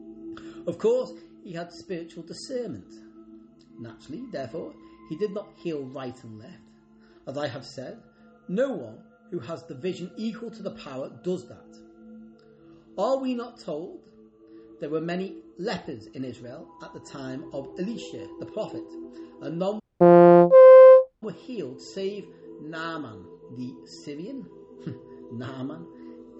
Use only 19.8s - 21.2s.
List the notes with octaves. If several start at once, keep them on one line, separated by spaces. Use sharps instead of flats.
F3
C5